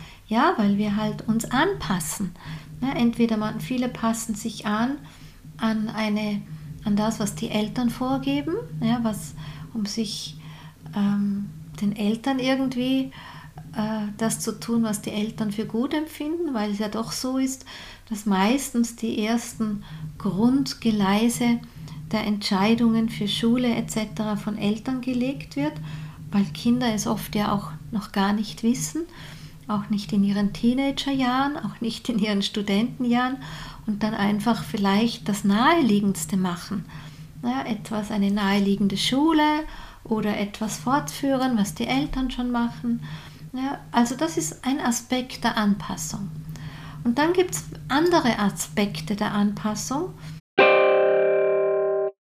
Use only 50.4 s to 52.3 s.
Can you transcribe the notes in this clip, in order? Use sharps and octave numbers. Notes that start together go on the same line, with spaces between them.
G4 C5 D5 D#5